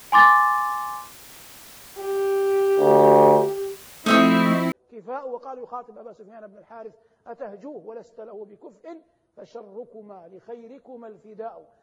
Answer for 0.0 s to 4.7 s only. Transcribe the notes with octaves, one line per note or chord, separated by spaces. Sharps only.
G#5 C6 D6 A6
G4
D2
F3 A3 C4 D#4 E4 E5 C#6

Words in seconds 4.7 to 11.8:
كفاء وقال يخاطب أبا سفيان بن الحارث أتهجوه ولست له بكفء فشركما لخيركما الفداء.